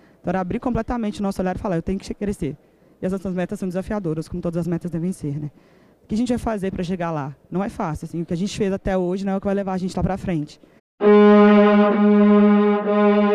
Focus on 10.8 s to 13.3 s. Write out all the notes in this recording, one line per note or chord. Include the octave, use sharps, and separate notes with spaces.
G#3
G#3
G#3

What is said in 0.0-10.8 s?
Então, era abrir completamente o nosso olhar e falar, eu tenho que crescer. E as nossas metas são desafiadoras, como todas as metas devem ser, né? O que a gente vai fazer para chegar lá? Não é fácil, assim, o que a gente fez até hoje não é o que vai levar a gente lá para frente.